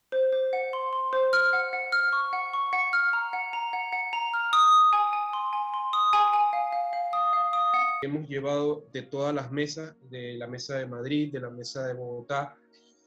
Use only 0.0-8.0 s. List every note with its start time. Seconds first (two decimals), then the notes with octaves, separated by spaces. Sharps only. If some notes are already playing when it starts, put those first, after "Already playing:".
0.12 C5
0.32 C5
0.53 F#5
0.73 C6
0.93 C6
1.13 C5
1.33 F6
1.53 F#5
1.73 F#5
1.92 F6
2.13 C#6
2.33 F#5
2.53 C#6
2.73 F#5
2.93 F6
3.13 A#5
3.33 F#5
3.53 A#5
3.73 F#5
3.92 F#5
4.13 A#5
4.34 F6
4.53 D#6
4.73 D#6
4.93 G#5
5.13 G#5
5.33 C6
5.53 G#5
5.74 C6
5.93 D#6
6.13 G#5
6.33 G#5
6.53 F5
6.72 F5
6.93 F5
7.13 D#6
7.33 F5
7.53 D#6
7.74 F#5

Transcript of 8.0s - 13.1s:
hemos llevado de todas las mesas, de la mesa de Madrid, de la mesa de Bogotá.